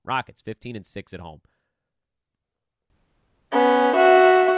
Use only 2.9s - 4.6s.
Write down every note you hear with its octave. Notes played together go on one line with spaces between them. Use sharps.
B3 C#4
F#4 E5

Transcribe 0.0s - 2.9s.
Rockets 15 and 6 at home.